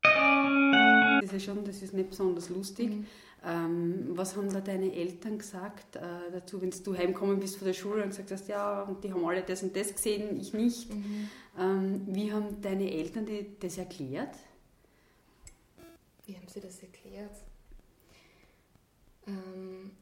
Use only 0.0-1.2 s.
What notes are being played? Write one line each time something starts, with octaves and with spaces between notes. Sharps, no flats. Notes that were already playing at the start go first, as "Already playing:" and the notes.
D#5
C#4 D5
C#4
A3 F#5
C#4